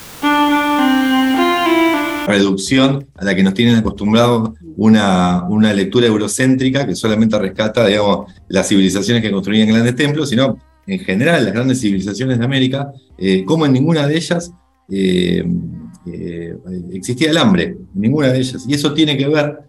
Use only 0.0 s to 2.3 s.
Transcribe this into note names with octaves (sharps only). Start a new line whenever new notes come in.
D4
D4
C4
F4
E4
D4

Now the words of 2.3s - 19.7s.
reducción a la que nos tienen acostumbrados una, una, lectura eurocéntrica que solamente rescata, digamos, las civilizaciones que construían grandes templos, sino en general las grandes civilizaciones de América, eh, como en ninguna de ellas eh, eh, existía el hambre, en ninguna de ellas. Y eso tiene que ver